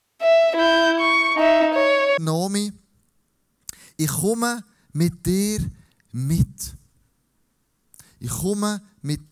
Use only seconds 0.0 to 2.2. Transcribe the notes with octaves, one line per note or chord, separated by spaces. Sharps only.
E5
E4 G6
C#6
D#4 E5
C#5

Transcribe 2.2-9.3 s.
Nomi, ich komme mit dir mit. Ich komme mit